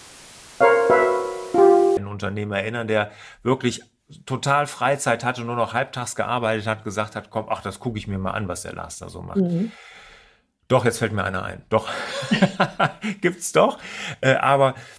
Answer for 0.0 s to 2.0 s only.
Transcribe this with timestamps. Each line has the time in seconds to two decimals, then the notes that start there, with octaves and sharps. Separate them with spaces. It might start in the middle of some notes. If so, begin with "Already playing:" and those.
0.61 A#4 C5 C#5 F5
0.90 F#4 B4 E5 F5
1.54 F4 G4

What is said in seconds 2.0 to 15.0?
Unternehmer erinnern, der wirklich total Freizeit hatte, nur noch halbtags gearbeitet hat, gesagt hat, komm, ach, das gucke ich mir mal an, was der Lars da so macht. Mhm. Doch, jetzt fällt mir einer ein. Doch. Gibt's doch. Äh, aber